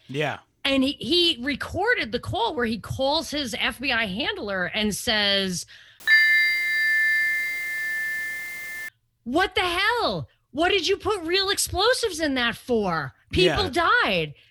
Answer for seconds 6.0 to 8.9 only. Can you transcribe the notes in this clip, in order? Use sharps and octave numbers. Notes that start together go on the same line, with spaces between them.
A6 C7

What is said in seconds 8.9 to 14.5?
What the hell? What did you put real explosives in that for? People Yeah. died.